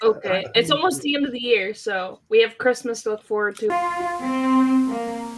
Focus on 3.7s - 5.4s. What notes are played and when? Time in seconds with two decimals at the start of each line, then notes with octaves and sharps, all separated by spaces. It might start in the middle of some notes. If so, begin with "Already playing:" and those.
Already playing: F4
4.22 C4
4.88 A#3